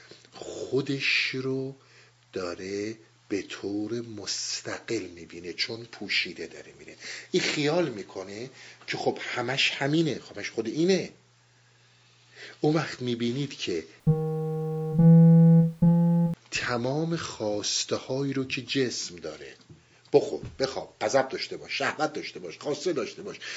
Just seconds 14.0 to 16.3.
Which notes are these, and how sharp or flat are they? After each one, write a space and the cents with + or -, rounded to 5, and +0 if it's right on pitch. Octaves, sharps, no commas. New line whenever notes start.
D#3 +20
E3 +5
F3 -45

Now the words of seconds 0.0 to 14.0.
خودش رو داره به طور مستقل می‌بینه چون پوشیده داره میره. این خیال می‌کنه که خب همش همینه خبش خود اینه. اون وقت می‌بینید که